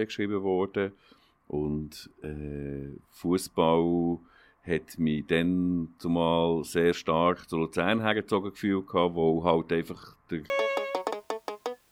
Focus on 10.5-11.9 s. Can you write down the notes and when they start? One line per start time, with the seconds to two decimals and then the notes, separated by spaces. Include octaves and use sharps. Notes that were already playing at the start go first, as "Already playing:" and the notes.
Already playing: C#5
10.59 A3
10.77 G#3
10.95 F#3
11.07 A3
11.12 G#3
11.30 A3
11.48 G#3
11.66 B3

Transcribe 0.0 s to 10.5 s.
geschrieben worden. Und äh, Fußball hat mich dann zumal sehr stark zu Luzern hergezogen gefühlt wo halt einfach der,